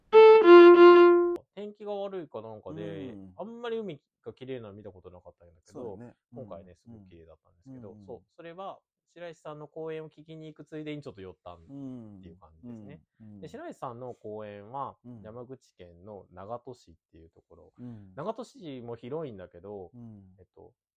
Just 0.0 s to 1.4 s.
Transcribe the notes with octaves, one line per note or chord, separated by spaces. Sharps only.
A4
F4
F4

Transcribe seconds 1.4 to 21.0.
天気が悪いかなんかで、うん。あんまり海が綺麗なの見たことなかったんだけど、ね。今回ね、すごく綺麗だったんですけど、うん。そう、それは、白石さんの公演を聞きに行くついでにちょっと寄ったんうん。っていう感じですね。うん。で、白石さんの公演はうん、山口県の長門市っていうところ。うん、長門市も広いんだけど、うん。えっと、